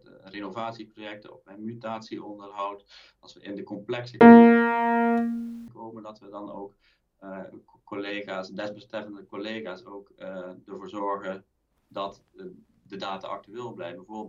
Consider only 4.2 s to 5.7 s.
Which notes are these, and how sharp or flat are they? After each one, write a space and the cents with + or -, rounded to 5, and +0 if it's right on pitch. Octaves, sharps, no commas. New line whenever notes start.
A#3 +0